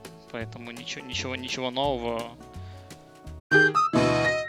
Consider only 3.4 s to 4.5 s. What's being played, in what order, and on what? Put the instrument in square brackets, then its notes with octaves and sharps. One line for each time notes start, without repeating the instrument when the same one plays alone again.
[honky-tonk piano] D#3 G4 G#4 [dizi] G6
[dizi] D#6 [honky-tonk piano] E6
[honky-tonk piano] D2 B2 E3 [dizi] D#5
[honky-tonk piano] A#6